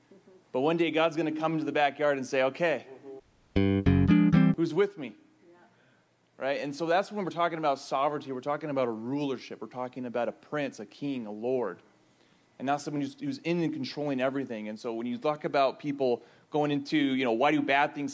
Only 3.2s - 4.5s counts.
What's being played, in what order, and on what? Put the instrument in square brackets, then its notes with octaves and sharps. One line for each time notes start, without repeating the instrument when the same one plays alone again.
[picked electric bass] G2
F#1 F#2 C#3
F3 G#3 D4
E3 G3 B3 C4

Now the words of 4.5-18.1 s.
who's with me? Right? And so that's when we're talking about sovereignty. We're talking about a rulership. We're talking about a prince, a king, a lord. And not someone who's, who's in and controlling everything. And so when you talk about people going into, you know, why do bad things